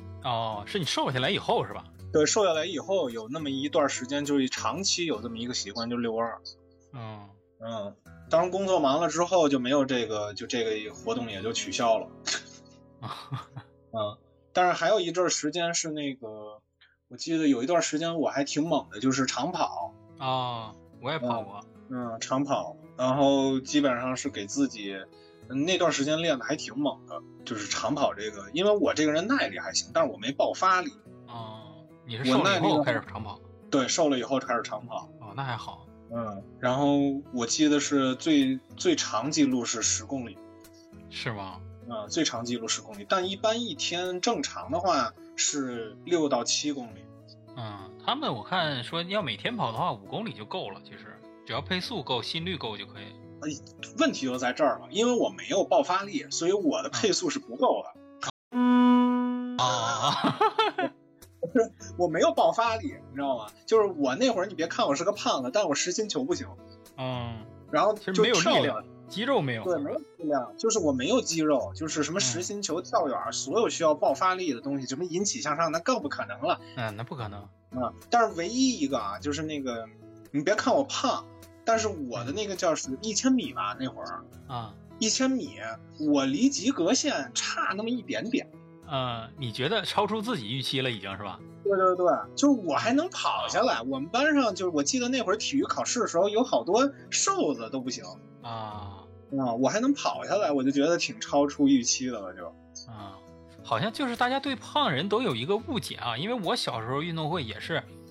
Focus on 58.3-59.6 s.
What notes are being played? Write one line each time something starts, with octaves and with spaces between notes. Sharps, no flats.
B3